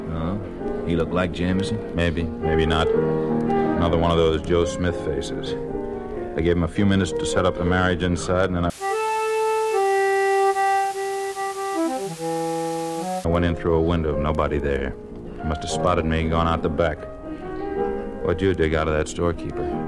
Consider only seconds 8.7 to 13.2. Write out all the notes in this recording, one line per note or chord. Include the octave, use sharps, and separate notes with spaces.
G4
A4
G4
G4
G4
G4
G4
E4
C4
G3
E3
E3
F#3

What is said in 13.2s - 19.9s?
went in through a window. Nobody there. He must have spotted me and gone out the back. What'd you dig out of that storekeeper?